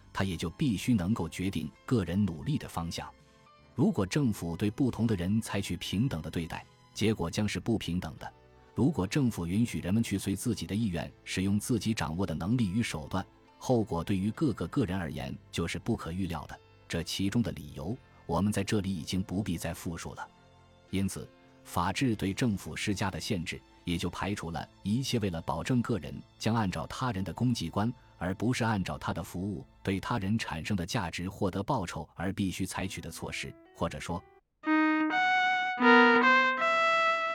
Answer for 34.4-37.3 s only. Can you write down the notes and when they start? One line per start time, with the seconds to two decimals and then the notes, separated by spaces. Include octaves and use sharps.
34.66 D#4
35.13 F#5
35.79 B3 A#4
36.23 C5
36.59 E5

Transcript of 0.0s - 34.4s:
他也就必须能够决定个人努力的方向。如果政府对不同的人采取平等的对待，结果将是不平等的。如果政府允许人们去随自己的意愿使用自己掌握的能力与手段，后果对于各个个人而言就是不可预料的。这其中的理由，我们在这里已经不必再复述了。因此，法治对政府施加的限制，也就排除了一切为了保证个人将按照他人的供给观，而不是按照他的服务对他人产生的价值获得报酬而必须采取的措施。或者说，